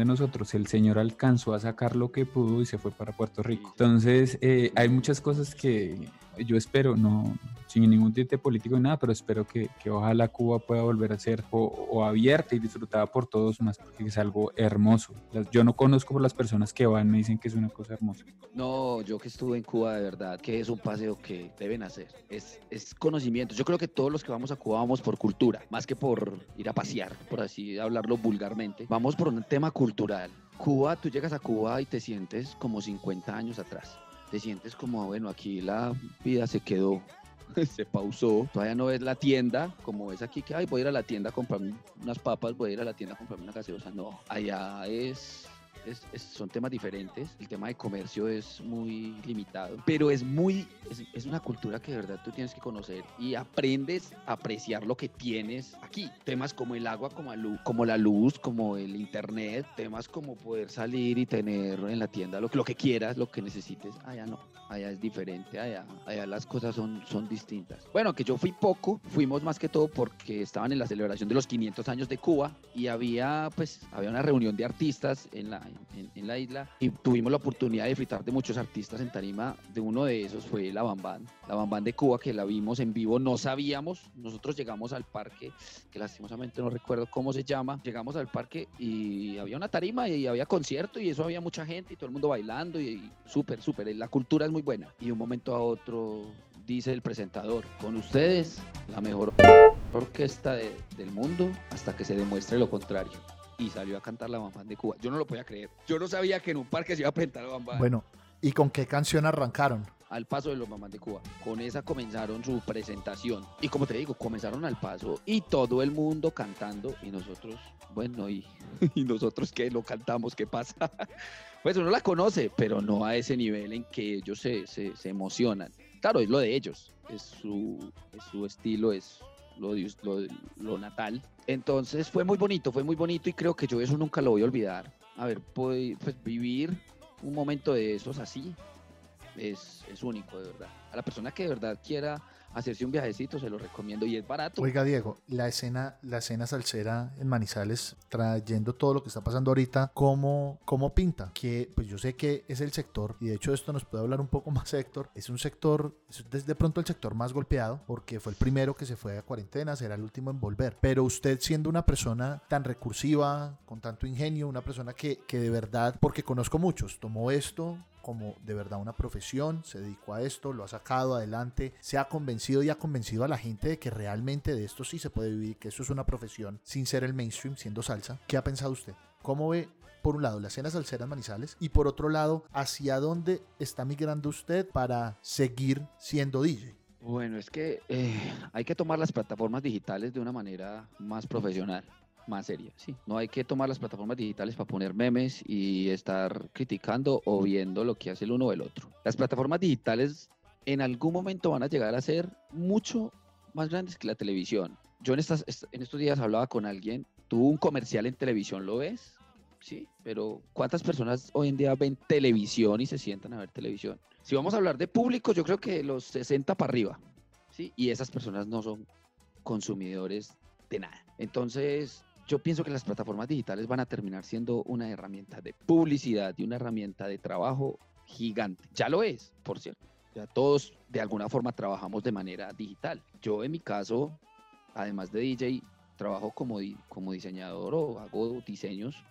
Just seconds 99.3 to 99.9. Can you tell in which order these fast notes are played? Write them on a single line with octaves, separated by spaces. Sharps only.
D5 F5 A4